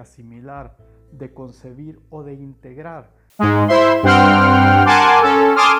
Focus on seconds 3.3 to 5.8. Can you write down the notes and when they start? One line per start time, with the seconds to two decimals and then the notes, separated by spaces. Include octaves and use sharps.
3.39 G#2 G#3
3.68 E4 C5 E5 C6
4.03 G2 C4 F#5 G5 C6 F6
4.85 A#4 F#5 G#5 A5 C6 D6
5.22 C#4 A4
5.56 G#5 A5 C6 D6 D#6 F6